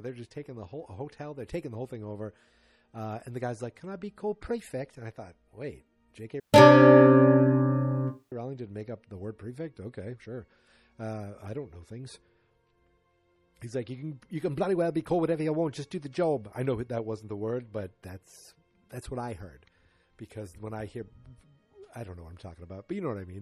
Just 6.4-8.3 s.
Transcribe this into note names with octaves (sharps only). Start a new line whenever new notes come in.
C3 C#4 D4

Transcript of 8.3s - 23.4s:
Rowling didn't make up the word prefect. Okay, sure. Uh, I don't know things. He's like, you can you can bloody well be called whatever you want. Just do the job. I know that wasn't the word, but that's that's what I heard. Because when I hear, I don't know what I'm talking about, but you know what I mean.